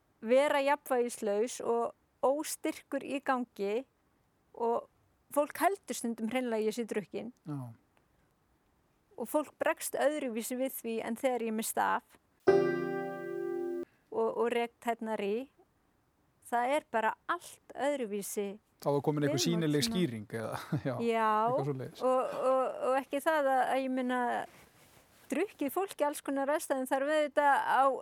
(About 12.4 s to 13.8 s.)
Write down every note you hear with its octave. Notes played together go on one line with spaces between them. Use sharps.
D3 F3 C4 F4 G4 D5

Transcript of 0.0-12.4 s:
vera jafnvægislaus og óstyrkur í gangi og fólk heldur stundum hreinlega ég sé drukkin. Já. og fólk bregst öðruvísi við því en þegar ég er með staf